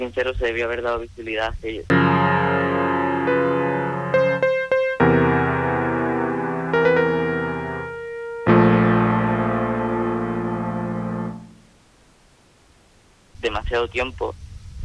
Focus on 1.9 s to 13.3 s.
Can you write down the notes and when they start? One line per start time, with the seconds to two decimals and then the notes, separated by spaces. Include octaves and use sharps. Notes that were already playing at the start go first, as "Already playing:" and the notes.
Already playing: F#2 C#3 F3 A#4
3.27 B4
4.14 C5
4.43 C5
4.72 C5
5.00 E2 C3 E3 A#4
6.73 A#4
6.85 B4
6.96 A#4
8.46 A#1 A#2 F3 A3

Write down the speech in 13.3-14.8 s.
demasiado tiempo.